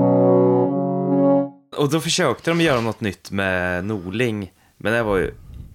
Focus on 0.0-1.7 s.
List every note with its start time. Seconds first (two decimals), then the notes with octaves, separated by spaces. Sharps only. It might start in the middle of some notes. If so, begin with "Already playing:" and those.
Already playing: B2 F#3 C#4
0.66 C#3 F#3
1.06 C#4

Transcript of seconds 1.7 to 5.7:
och då försökte de göra något nytt med Norling. Men det var ju